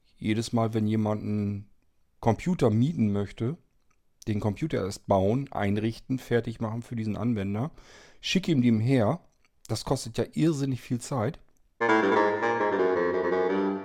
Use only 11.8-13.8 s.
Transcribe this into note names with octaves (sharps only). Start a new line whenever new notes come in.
A#2
A2
G2
A2
G#2
A#2
G#2
G2
F#2
F2
F#2
F2
F#2
G2